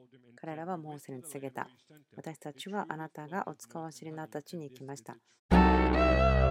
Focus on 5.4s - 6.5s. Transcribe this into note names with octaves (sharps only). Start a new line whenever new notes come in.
C2 F#3 D#4 G4 A4
E5